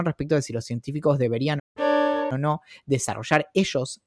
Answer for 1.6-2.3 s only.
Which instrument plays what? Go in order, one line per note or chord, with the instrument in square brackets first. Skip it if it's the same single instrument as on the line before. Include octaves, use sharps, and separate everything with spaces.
[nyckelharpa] D4 [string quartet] A#4 C#5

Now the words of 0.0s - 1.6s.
respecto de si los científicos deberían